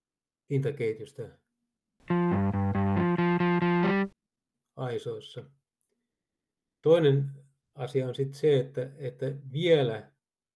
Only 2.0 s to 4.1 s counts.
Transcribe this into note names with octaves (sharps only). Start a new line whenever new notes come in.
F3
G2
G2
G2
F3
F3
F3
F3
G3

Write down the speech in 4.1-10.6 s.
aisoissa. Toinen asia on sitten se, että, että vielä